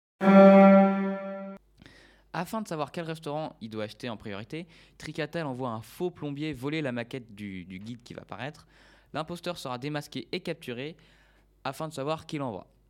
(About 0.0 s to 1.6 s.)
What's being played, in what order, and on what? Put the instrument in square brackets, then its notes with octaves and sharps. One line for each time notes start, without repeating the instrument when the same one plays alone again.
[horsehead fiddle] G3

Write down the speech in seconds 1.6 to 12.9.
Afin de savoir quel restaurant il doit acheter en priorité, Tricatel envoie un faux plombier voler la maquette du guide qui va paraître. L'imposteur sera démasqué et capturé afin de savoir qui l'envoie.